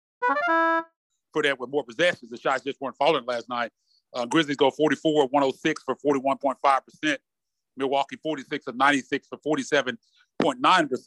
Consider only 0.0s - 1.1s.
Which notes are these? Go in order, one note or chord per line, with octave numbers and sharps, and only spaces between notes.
B4
C#4
D5
F5
E4